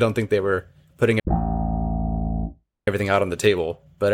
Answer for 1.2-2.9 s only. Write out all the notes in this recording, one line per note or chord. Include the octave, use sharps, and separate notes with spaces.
A1 D#2